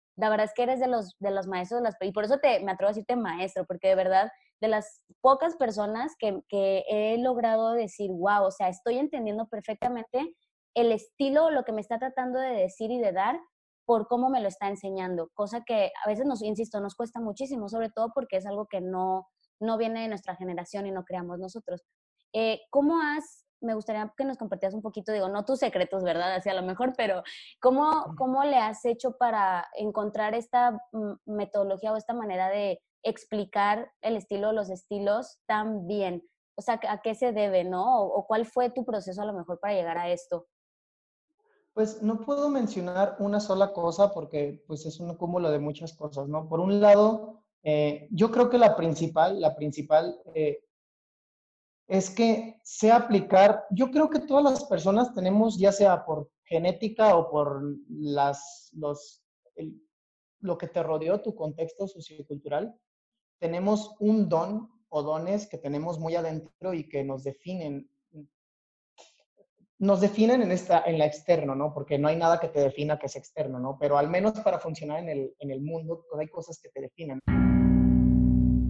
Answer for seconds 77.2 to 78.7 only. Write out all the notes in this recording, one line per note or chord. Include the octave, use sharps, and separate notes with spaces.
B1 G2